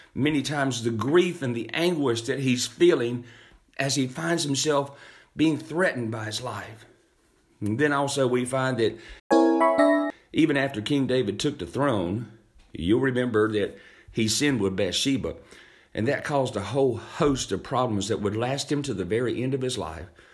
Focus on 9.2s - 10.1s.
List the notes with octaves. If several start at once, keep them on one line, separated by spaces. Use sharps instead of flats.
C4 E4 A#4 C#5 G#5
E5 B5 C#6
D4 D5 E5 G#5 A#6